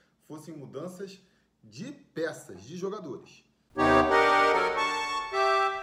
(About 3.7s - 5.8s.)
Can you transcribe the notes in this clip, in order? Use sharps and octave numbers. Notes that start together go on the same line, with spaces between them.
D#2 C3 B3 D#4 G4 C#5
D4 G4 A#4 D#5 F#5
F#3 A4 A#4
A5 C#6
G4 E5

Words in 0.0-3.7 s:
fossem mudanças de peças, de jogadores.